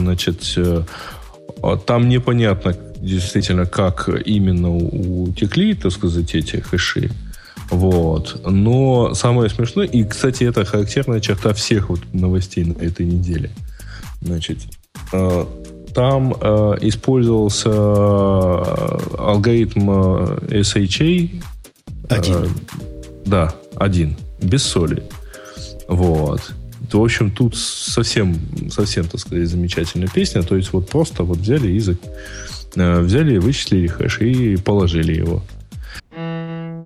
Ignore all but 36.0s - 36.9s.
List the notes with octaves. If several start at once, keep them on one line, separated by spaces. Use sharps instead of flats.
E3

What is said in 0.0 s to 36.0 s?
значит, э, а, там непонятно действительно, как именно утекли, так сказать, эти хэши. Вот. Но самое смешное, и, кстати, это характерная черта всех вот новостей на этой неделе. Значит, э, там э, использовался э, алгоритм SHA. Один. Э, да, один. Без соли. Вот. В общем, тут совсем, совсем, так сказать, замечательная песня. То есть вот просто вот взяли язык, э, взяли, вычислили хэш и положили его.